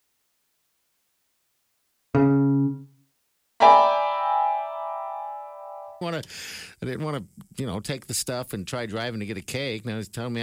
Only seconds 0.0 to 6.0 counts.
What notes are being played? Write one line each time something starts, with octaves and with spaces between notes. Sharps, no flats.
C#3
D5 E5 G5 G#5 A#5 B5